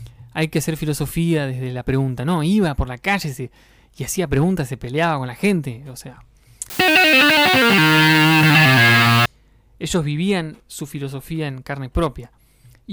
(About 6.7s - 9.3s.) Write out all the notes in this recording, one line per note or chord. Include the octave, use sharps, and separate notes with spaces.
F#4
D#4
F#4
D#4
C4
D4
D#4
D4
F#4
C4
A#3
G3
D#3
D#3
D3
D#3
C3
A#2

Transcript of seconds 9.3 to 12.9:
ellos vivían su filosofía en carne propia.